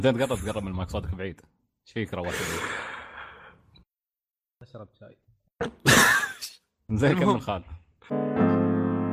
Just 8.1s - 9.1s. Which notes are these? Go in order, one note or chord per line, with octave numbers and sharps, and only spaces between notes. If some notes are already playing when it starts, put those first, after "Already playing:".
Already playing: D3 G#3 B3
G#2 F3 A3 C4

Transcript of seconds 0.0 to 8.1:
أنت تقرب تقرب من المايك صوتك بعيد؟ إيش فيك روح؟ أشرب شاي. زين. كمل خالد.